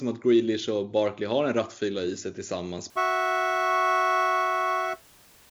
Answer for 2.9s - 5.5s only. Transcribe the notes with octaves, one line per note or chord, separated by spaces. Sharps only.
F#4 E5 C#6